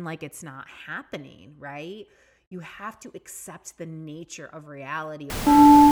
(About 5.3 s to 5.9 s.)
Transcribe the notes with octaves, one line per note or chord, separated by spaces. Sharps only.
D4